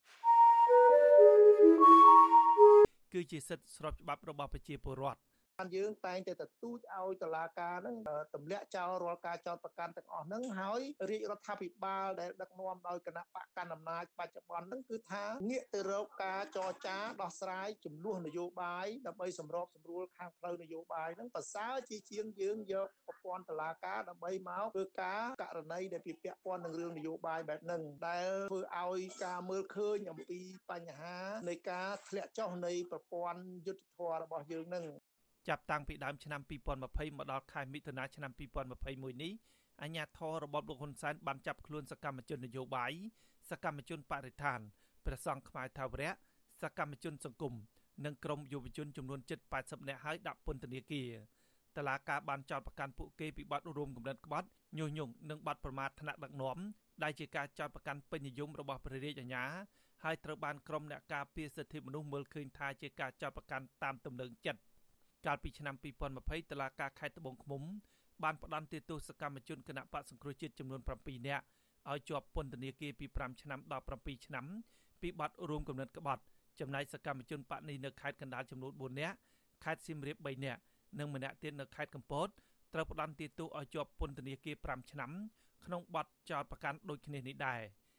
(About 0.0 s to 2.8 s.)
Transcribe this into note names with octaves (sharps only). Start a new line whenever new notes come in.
A#5
B4
D5
G#4
G#4
E4
C#6
A#5
G#4